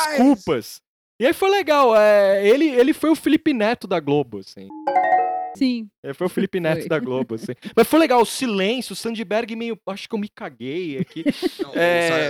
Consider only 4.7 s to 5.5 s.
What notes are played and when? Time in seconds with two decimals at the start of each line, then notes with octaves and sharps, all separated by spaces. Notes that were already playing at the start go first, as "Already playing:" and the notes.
Already playing: D#4
4.87 C#5 G#5
4.96 F#5
5.03 E5
5.12 F#5
5.18 A#4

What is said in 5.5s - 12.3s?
Sim. Ele foi o Felipe Neto Foi. da Globo, assim. Mas foi legal, o silêncio, o Sandberg meio. Acho que eu me caguei aqui. Não, É.